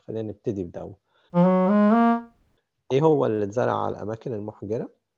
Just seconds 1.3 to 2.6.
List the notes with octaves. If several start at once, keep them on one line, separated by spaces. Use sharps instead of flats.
F3
F#3
G#3
A#3